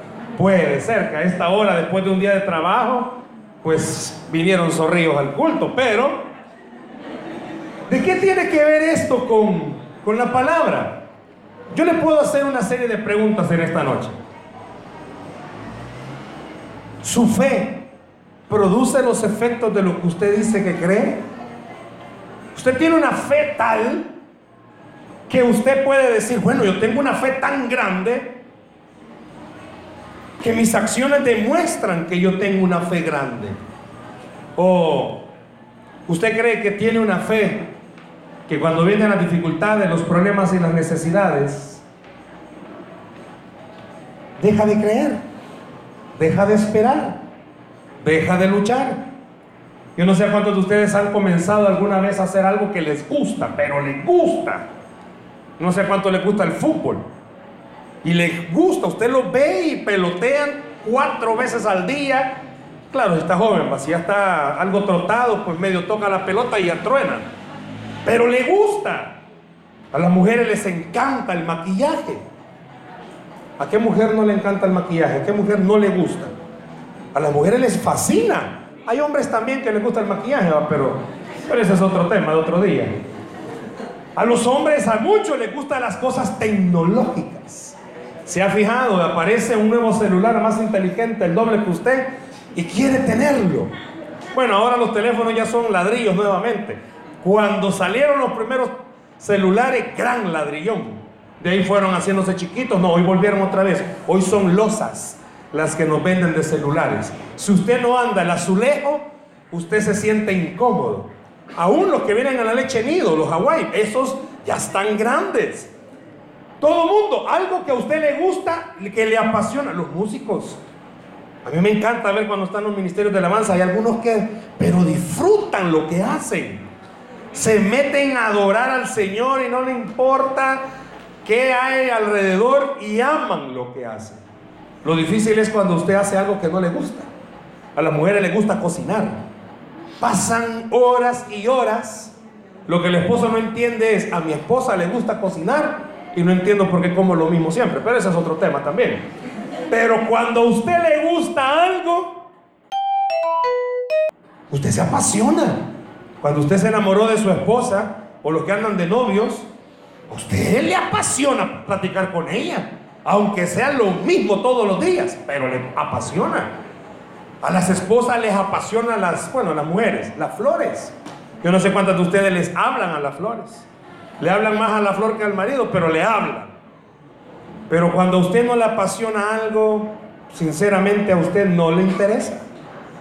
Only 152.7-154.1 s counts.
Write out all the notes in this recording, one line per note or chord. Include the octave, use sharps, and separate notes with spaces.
G5
E5
B5
B4
D#5